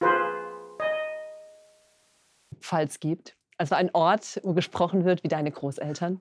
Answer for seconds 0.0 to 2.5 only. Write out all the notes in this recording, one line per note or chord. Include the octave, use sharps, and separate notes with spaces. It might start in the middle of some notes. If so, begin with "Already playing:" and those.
F4 G#4 B4 C5
D#5